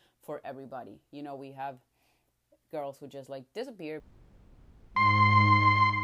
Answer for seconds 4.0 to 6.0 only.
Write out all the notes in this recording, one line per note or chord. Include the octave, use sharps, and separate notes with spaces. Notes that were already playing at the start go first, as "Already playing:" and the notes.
G#2 C6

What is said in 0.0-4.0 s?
for everybody. You know, we have girls who just like disappear